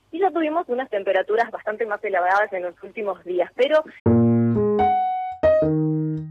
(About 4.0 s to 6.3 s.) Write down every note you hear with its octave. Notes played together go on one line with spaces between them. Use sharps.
A#2
G#3
F#5
D#5
D#3